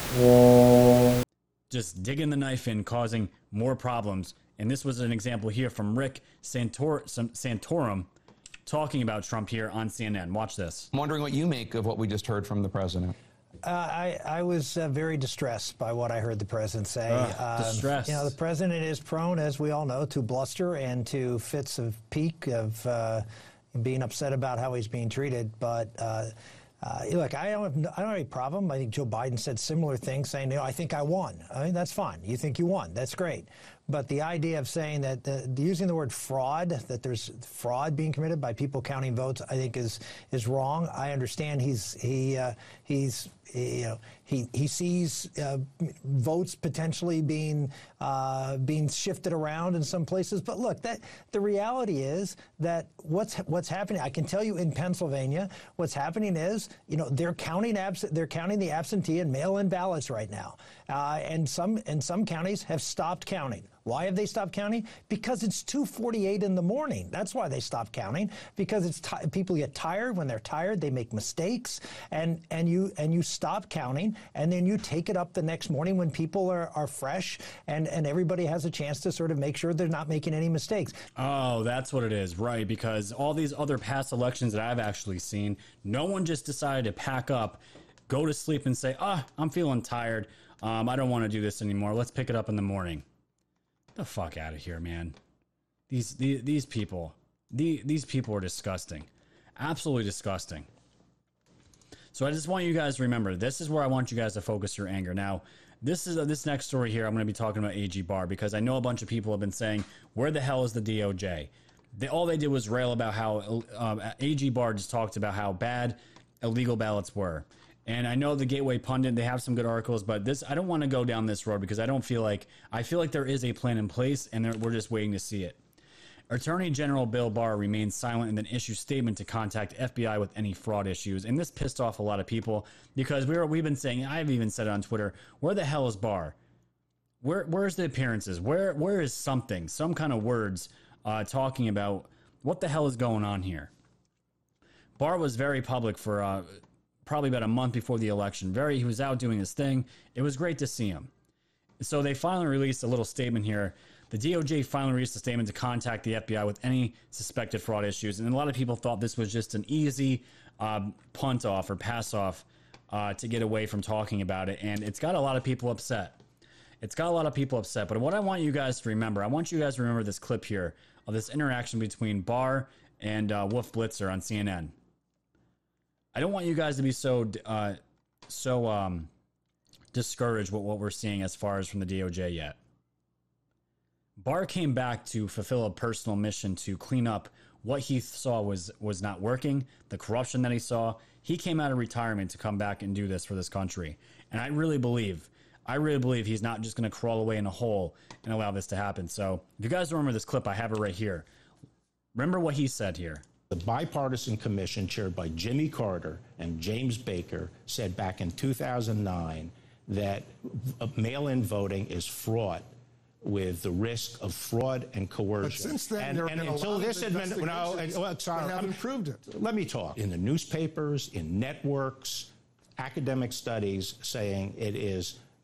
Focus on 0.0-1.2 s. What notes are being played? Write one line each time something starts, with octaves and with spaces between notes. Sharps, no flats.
B2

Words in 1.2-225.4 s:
just digging the knife in, causing more problems. And this was an example here from Rick Santor- Santorum talking about Trump here on CNN. Watch this. I'm wondering what you make of what we just heard from the president. Uh, I, I was uh, very distressed by what I heard the president say. Uh, Um, distressed. You know, the president is prone, as we all know, to bluster and to fits of pique of uh, being upset about how he's being treated. But uh, uh, look, I don't, have, I don't have any problem. I think Joe Biden said similar things, saying, you know, I think I won. I mean, that's fine. You think you won. That's great. But the idea of saying that, using the word fraud, that there's fraud being committed by people counting votes, I think is is wrong. I understand he's he uh, he's you know he he sees uh, votes potentially being uh, being shifted around in some places. But look, that the reality is that what's what's happening. I can tell you in Pennsylvania, what's happening is you know they're counting abs- they're counting the absentee and mail-in ballots right now, uh, and some and some counties have stopped counting. Why have they stopped counting? Because it's 2:48 in the morning. That's why they stopped counting. Because it's ti people get tired. When they're tired, they make mistakes, and and you and you stop counting, and then you take it up the next morning when people are, are fresh, and and everybody has a chance to sort of make sure they're not making any mistakes. Oh, that's what it is, right? Because all these other past elections that I've actually seen, no one just decided to pack up, go to sleep, and say, "Ah, I'm feeling tired. Um, I don't want to do this anymore. Let's pick it up in the morning." The fuck out of here, man. These these, these people, the, these people are disgusting, absolutely disgusting. So I just want you guys to remember this is where I want you guys to focus your anger. Now, this is uh, this next story here. I'm going to be talking about AG Barr because I know a bunch of people have been saying, "Where the hell is the DOJ?" They, all they did was rail about how um, AG Barr just talked about how bad illegal ballots were. And I know the Gateway Pundit, they have some good articles, but this I don't want to go down this road because I don't feel like I feel like there is a plan in place and we're just waiting to see it. Attorney General Bill Barr remains silent and then issues statement to contact FBI with any fraud issues. And this pissed off a lot of people because we were, we've been saying, I've even said it on Twitter, where the hell is Barr? Where where's the appearances? Where where is something, some kind of words uh, talking about what the hell is going on here? Barr was very public for uh, probably about a month before the election. Very, he was out doing his thing. It was great to see him. So they finally released a little statement here. The DOJ finally released a statement to contact the FBI with any suspected fraud issues, and a lot of people thought this was just an easy um, punt off or pass off uh, to get away from talking about it, and it's got a lot of people upset. It's got a lot of people upset. But what I want you guys to remember, I want you guys to remember this clip here of this interaction between Barr and uh, Wolf Blitzer on CNN. I don't want you guys to be so uh, so um, discouraged with what we're seeing as far as from the DOJ yet. Barr came back to fulfill a personal mission to clean up what he saw was was not working, the corruption that he saw. He came out of retirement to come back and do this for this country. And I really believe, I really believe he's not just going to crawl away in a hole and allow this to happen. So, if you guys remember this clip, I have it right here. Remember what he said here. The bipartisan commission chaired by Jimmy Carter and James Baker said back in 2009 that uh, mail in voting is fraught with the risk of fraud and coercion. But since then, and, there and have until this administration, no, well, sorry, haven't I'm- proved it. Let me talk. In the newspapers, in networks, academic studies saying it is